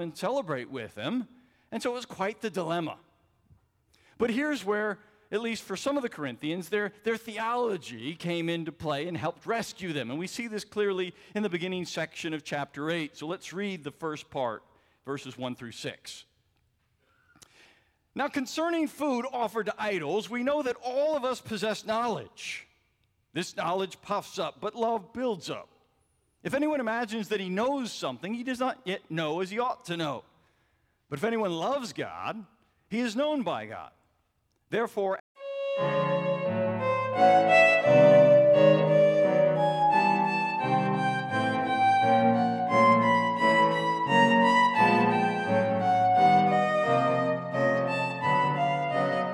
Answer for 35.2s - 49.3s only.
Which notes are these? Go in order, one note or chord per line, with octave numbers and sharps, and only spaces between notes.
C#5
D3 F3 G#3
A2 F#3 A3
C5
E3 A3 C#4 F#5
E5
C3 D#3 G3 B3 D5
D#3 G#3 B3 C#5
D5
D#3 F#3 B3
G#5
E3 G3 B3 A5
A5
C3 D#3 G3 C4 G5
G5
A2 E3 A3 C4 G5
G5
A#2 F3 A#3 C#4
F#5
A#2 F3 A3 C#4 C6
B5
E3 A3 C#4 B5
B5
C#3 F#3 A#3 C#4 A#5
B5
A#2 F3 G#3 B3 A5
G5
A2 F#3 A3 C#4
F#5
D#3 G3 B3 F#5
D#5
C3 F3 A#3
C3 F3 A3 C#4 D#5
A5
D3 F#3 B3 B5
F5
C#3 F#3 B3 D#5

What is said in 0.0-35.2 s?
and celebrate with them. And so it was quite the dilemma. But here's where at least for some of the Corinthians, their, their theology came into play and helped rescue them. And we see this clearly in the beginning section of chapter 8. So let's read the first part, verses 1 through 6. Now, concerning food offered to idols, we know that all of us possess knowledge. This knowledge puffs up, but love builds up. If anyone imagines that he knows something, he does not yet know as he ought to know. But if anyone loves God, he is known by God. Therefore,